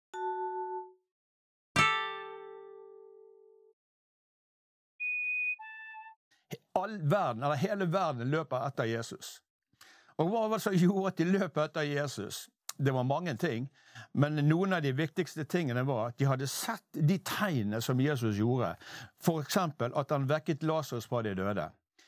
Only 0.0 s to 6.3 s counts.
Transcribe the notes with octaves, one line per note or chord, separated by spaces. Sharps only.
F#4 A5
G4 A4
D#7
A5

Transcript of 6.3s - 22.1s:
All verden, eller hele verden løper etter Jesus. Og hva var det som gjorde at de løp etter Jesus? Det var mange ting, men noen av de viktigste tingene var at de hadde sett de tegnene som Jesus gjorde, f.eks. at han vekket Lasers fra de døde.